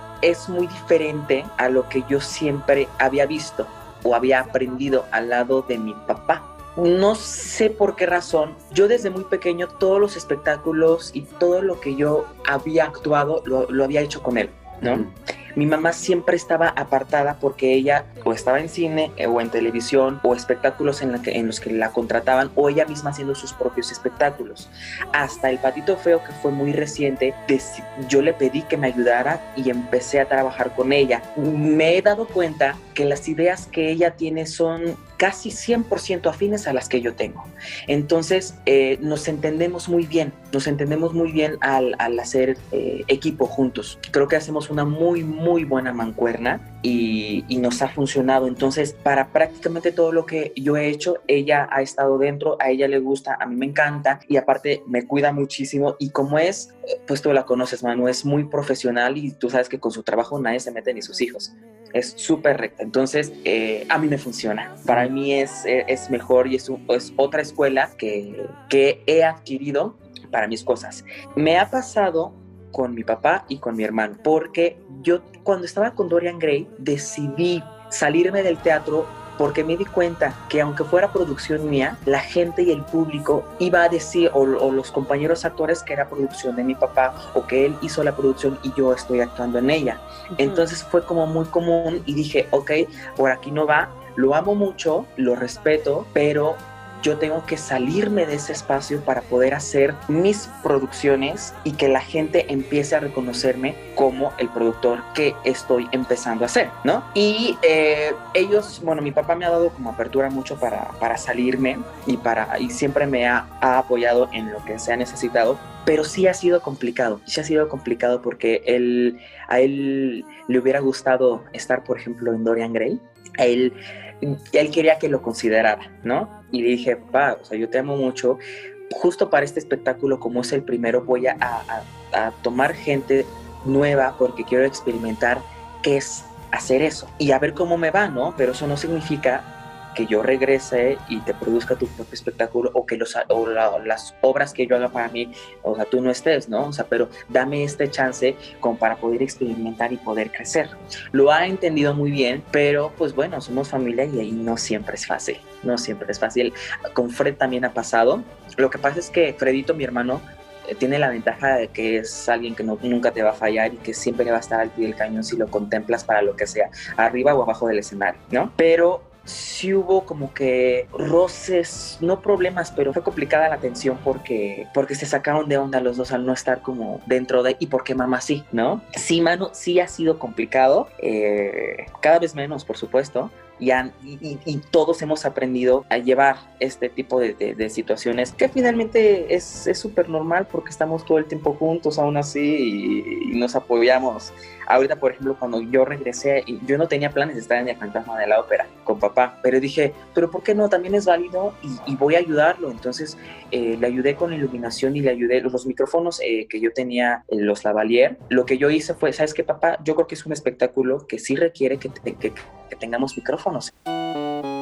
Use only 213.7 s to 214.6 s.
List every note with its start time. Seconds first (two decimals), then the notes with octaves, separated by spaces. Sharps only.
213.86 E3 F#5
214.15 D3
214.42 C#3 G#5